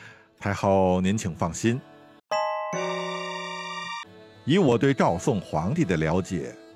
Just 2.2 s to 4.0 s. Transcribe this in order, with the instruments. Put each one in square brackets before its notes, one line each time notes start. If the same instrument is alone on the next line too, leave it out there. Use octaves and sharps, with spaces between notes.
[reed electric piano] D#5 G#5 [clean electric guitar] A5 [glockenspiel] C6 B6 E7
[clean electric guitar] F3 F#4 D5 [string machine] A#5 D6 [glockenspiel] C#7